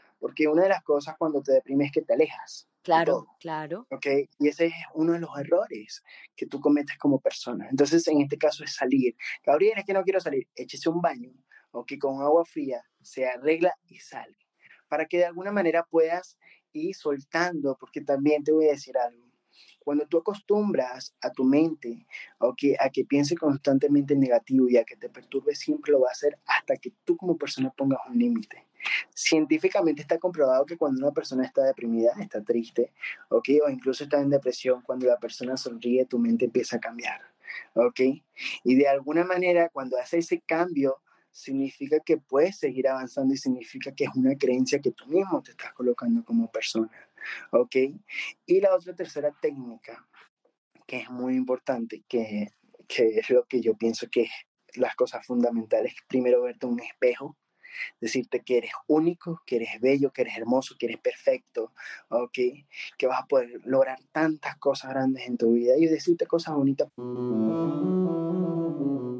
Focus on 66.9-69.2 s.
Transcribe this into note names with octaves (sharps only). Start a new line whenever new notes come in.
B2
B2
A2
E3
D3
F#3
E3
F#3
E3
E3
D3
C#3
B2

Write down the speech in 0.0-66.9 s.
Porque una de las cosas cuando te deprimes es que te alejas. Claro, claro. ¿Ok? Y ese es uno de los errores que tú cometes como persona. Entonces, en este caso es salir. Gabriel, es que no quiero salir. Échese un baño, o que con agua fría se arregla y sale, para que de alguna manera puedas ir soltando, porque también te voy a decir algo. Cuando tú acostumbras a tu mente o que, a que piense constantemente en negativo y a que te perturbe, siempre lo va a hacer hasta que tú como persona pongas un límite. Científicamente está comprobado que cuando una persona está deprimida, está triste, ¿okay? o incluso está en depresión, cuando la persona sonríe, tu mente empieza a cambiar. ¿ok? Y de alguna manera, cuando hace ese cambio, significa que puedes seguir avanzando y significa que es una creencia que tú mismo te estás colocando como persona. ¿Ok? Y la otra tercera técnica que es muy importante, que, que es lo que yo pienso que es las cosas fundamentales. Primero, verte un espejo, decirte que eres único, que eres bello, que eres hermoso, que eres perfecto, ¿ok? Que vas a poder lograr tantas cosas grandes en tu vida y decirte cosas bonitas